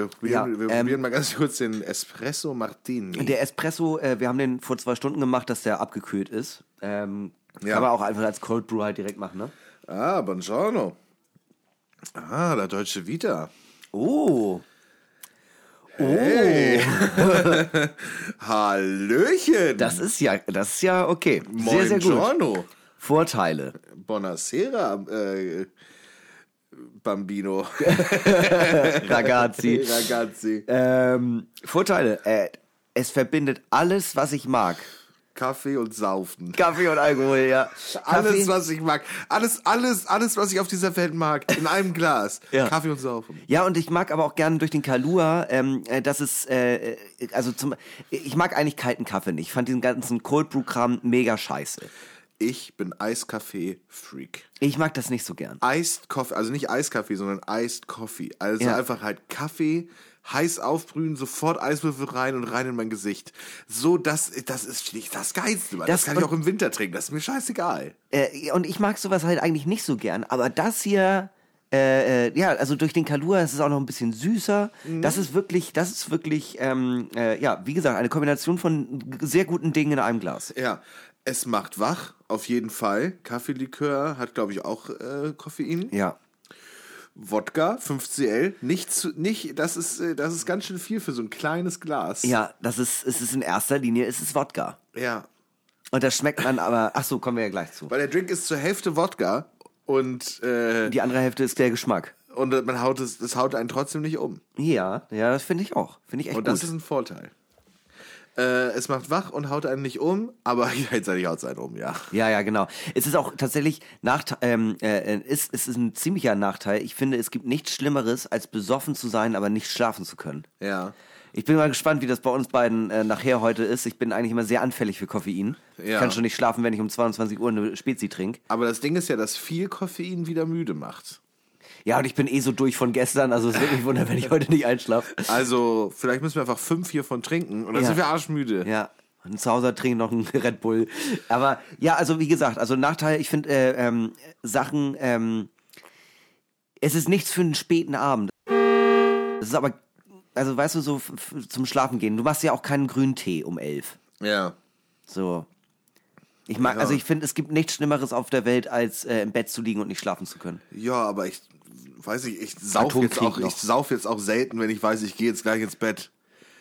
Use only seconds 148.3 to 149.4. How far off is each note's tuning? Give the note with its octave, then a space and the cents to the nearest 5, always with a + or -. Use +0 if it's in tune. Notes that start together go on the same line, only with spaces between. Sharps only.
A#3 +0 G4 +30